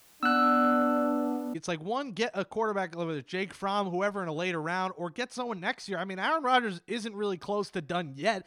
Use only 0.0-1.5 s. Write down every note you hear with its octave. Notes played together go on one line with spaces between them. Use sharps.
B3 D4 E6 F#6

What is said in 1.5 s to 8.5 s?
It's like one get a quarterback whether it's Jake Fromm, whoever in a later round, or get someone next year. I mean, Aaron Rodgers isn't really close to done yet.